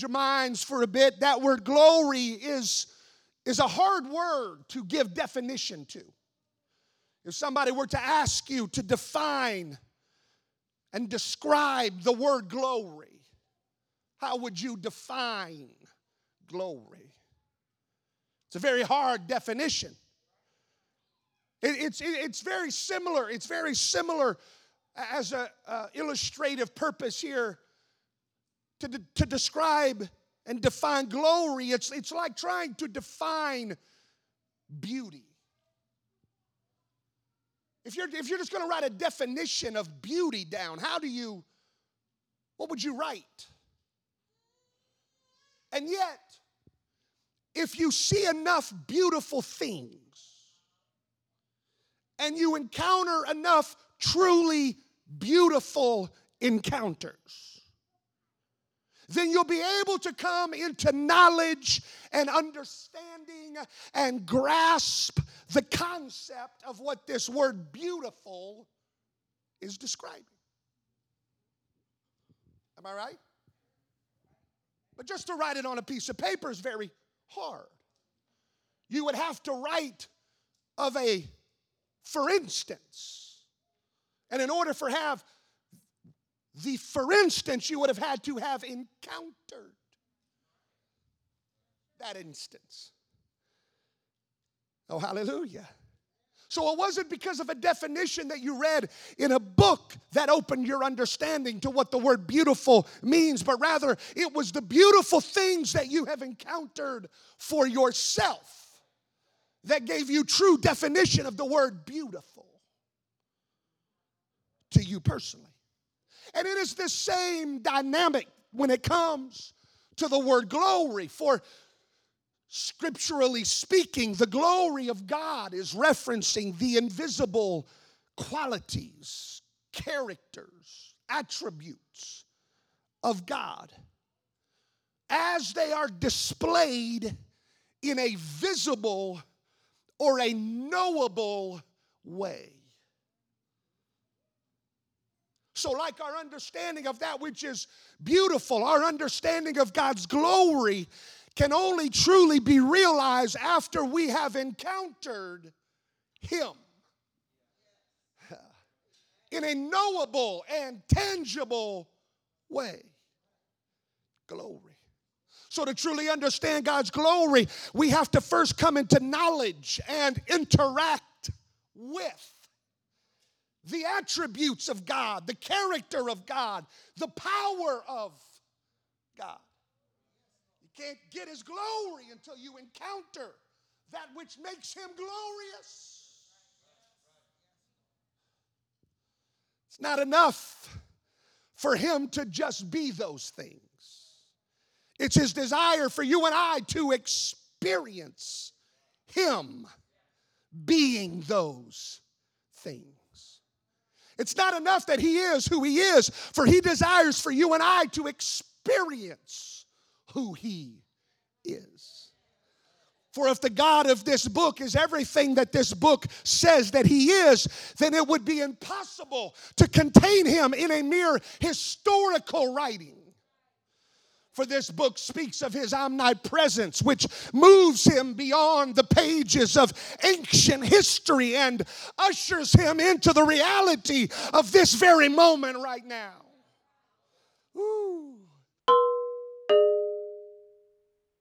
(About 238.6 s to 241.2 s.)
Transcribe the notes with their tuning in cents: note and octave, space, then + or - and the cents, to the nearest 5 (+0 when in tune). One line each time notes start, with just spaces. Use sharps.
B4 -25 C6 -15 E6 +0
G#4 +0 D#5 -45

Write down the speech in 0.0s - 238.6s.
your minds for a bit. That word glory is, is a hard word to give definition to. If somebody were to ask you to define and describe the word glory, how would you define glory. It's a very hard definition. It, it's, it, it's very similar. It's very similar as an illustrative purpose here to, de- to describe and define glory. It's, it's like trying to define beauty. If you're, if you're just going to write a definition of beauty down, how do you, what would you write? And yet, if you see enough beautiful things and you encounter enough truly beautiful encounters, then you'll be able to come into knowledge and understanding and grasp the concept of what this word beautiful is describing. Am I right? But just to write it on a piece of paper is very hard. You would have to write of a for instance. And in order for have the for instance, you would have had to have encountered that instance. Oh, hallelujah. So it wasn't because of a definition that you read in a book that opened your understanding to what the word beautiful means, but rather it was the beautiful things that you have encountered for yourself that gave you true definition of the word beautiful to you personally. And it is the same dynamic when it comes to the word glory. For scripturally speaking, the glory of God is referencing the invisible qualities, characters, attributes of God as they are displayed in a visible or a knowable way. So, like our understanding of that which is beautiful, our understanding of God's glory can only truly be realized after we have encountered Him in a knowable and tangible way. Glory. So, to truly understand God's glory, we have to first come into knowledge and interact with the attributes of God, the character of God, the power of God can't get his glory until you encounter that which makes him glorious. It's not enough for him to just be those things. It's his desire for you and I to experience him being those things. It's not enough that He is who He is, for He desires for you and I to experience who He is. For if the God of this book is everything that this book says that He is, then it would be impossible to contain Him in a mere historical writing. For this book speaks of his omnipresence, which moves him beyond the pages of ancient history and ushers him into the reality of this very moment right now. Ooh.